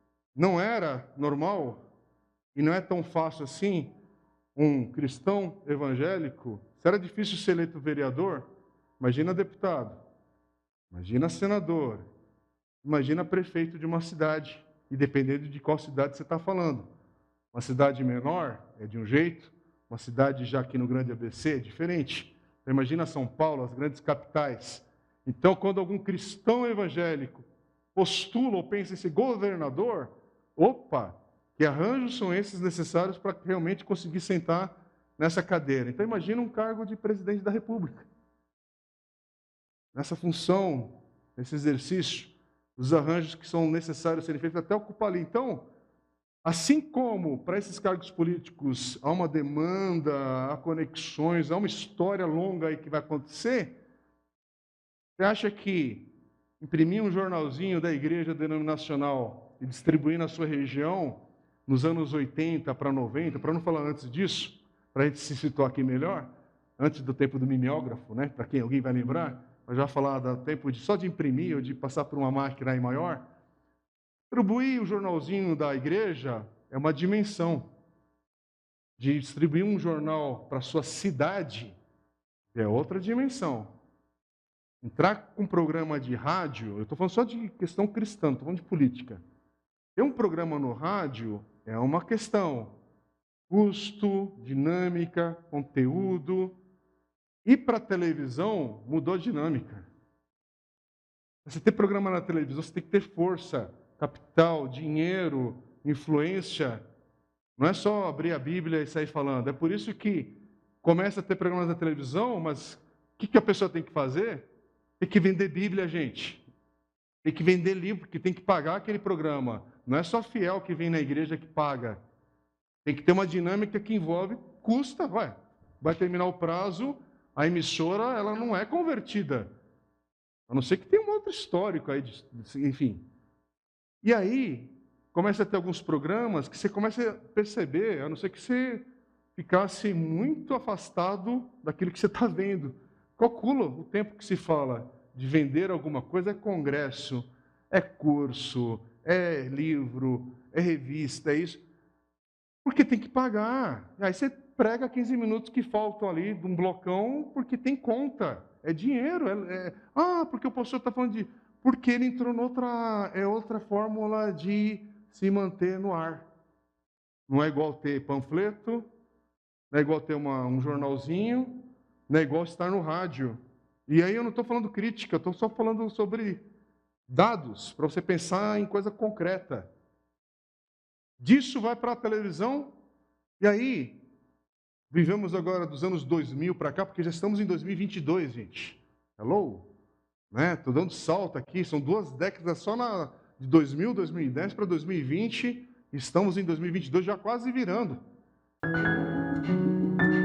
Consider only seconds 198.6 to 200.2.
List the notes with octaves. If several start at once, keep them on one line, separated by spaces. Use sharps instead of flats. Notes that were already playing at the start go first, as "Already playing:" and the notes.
E3 G#6
F#6
G#3
G#6
C#4
C#4
D#3
F#3
D#3
D#3
F#3 A6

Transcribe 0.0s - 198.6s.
não era normal e não é tão fácil assim um cristão evangélico. Se era difícil ser eleito vereador, imagina deputado, imagina senador, imagina prefeito de uma cidade, e dependendo de qual cidade você está falando. Uma cidade menor é de um jeito, uma cidade já aqui no Grande ABC é diferente. Imagina São Paulo, as grandes capitais. Então, quando algum cristão evangélico postula ou pensa em ser governador, opa, que arranjos são esses necessários para realmente conseguir sentar nessa cadeira? Então, imagina um cargo de presidente da República. Nessa função, nesse exercício, os arranjos que são necessários serem feitos até ocupar ali. Então, Assim como para esses cargos políticos há uma demanda, há conexões, há uma história longa aí que vai acontecer, você acha que imprimir um jornalzinho da igreja denominacional e distribuir na sua região, nos anos 80 para 90, para não falar antes disso, para a gente se situar aqui melhor, antes do tempo do mimeógrafo, né? para quem alguém vai lembrar, mas já falar do tempo de, só de imprimir ou de passar por uma máquina aí maior, Distribuir o jornalzinho da igreja é uma dimensão. De distribuir um jornal para sua cidade é outra dimensão. Entrar com um programa de rádio, eu estou falando só de questão cristã, estou falando de política. Ter um programa no rádio é uma questão. Custo, dinâmica, conteúdo. E para televisão, mudou a dinâmica. Você ter programa na televisão, você tem que ter força capital, dinheiro, influência. Não é só abrir a Bíblia e sair falando. É por isso que começa a ter programas na televisão, mas o que, que a pessoa tem que fazer? Tem que vender Bíblia, gente. Tem que vender livro, porque tem que pagar aquele programa. Não é só fiel que vem na igreja que paga. Tem que ter uma dinâmica que envolve custa, vai. Vai terminar o prazo, a emissora ela não é convertida. A não ser que tenha um outro histórico aí, enfim. E aí, começa a ter alguns programas que você começa a perceber, a não ser que você ficasse muito afastado daquilo que você está vendo. Calcula o tempo que se fala de vender alguma coisa, é congresso, é curso, é livro, é revista, é isso. Porque tem que pagar. Aí você prega 15 minutos que faltam ali de um blocão, porque tem conta. É dinheiro. É, é... Ah, porque o pastor está falando de porque ele entrou noutra é outra fórmula de se manter no ar. Não é igual ter panfleto, não é igual ter uma, um jornalzinho, não é igual estar no rádio. E aí eu não estou falando crítica, estou só falando sobre dados, para você pensar em coisa concreta. Disso vai para a televisão, e aí, vivemos agora dos anos 2000 para cá, porque já estamos em 2022, gente. Hello? Estou né? dando salto aqui, são duas décadas só na, de 2000, 2010 para 2020, estamos em 2022 já quase virando.